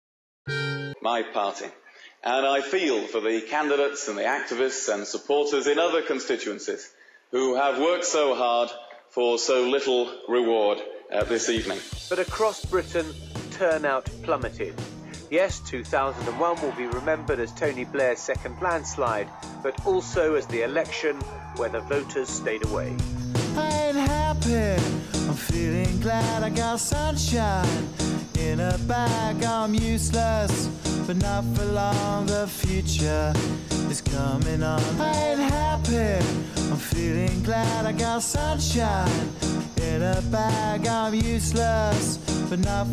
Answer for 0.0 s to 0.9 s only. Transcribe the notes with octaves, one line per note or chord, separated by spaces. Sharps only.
C#3 G4 A4 A#4 G5